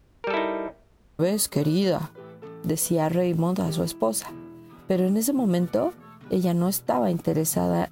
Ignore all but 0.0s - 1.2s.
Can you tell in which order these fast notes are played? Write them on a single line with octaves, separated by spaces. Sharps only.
A#4 G3 A4 E4 D#4